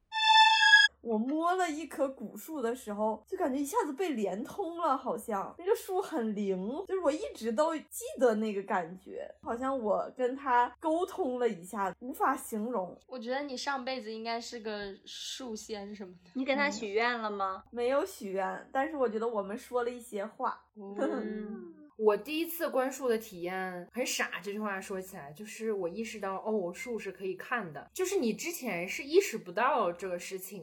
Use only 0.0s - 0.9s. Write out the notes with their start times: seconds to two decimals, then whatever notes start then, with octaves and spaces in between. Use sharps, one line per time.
0.10 A5 A6
0.45 G#6